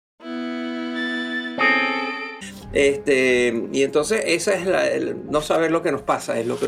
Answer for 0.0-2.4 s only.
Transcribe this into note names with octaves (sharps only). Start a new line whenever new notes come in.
B3 E4
A6
C4 C#4 G#4 A4 D7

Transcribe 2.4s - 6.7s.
Este, y entonces esa es la, no saber lo que nos pasa, es lo que